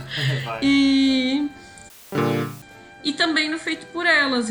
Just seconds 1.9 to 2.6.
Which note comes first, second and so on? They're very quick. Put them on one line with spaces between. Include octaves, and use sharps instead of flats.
G3 D3 A#2